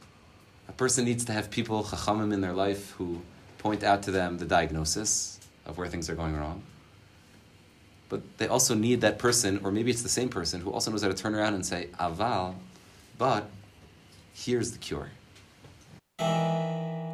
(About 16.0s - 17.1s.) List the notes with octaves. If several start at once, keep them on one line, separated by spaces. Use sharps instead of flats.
D#3 E3 D4 E5